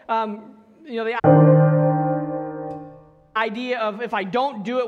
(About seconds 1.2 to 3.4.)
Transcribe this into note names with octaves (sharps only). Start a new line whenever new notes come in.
D#3 D4 C5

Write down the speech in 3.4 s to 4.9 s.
idea of if I don't do it,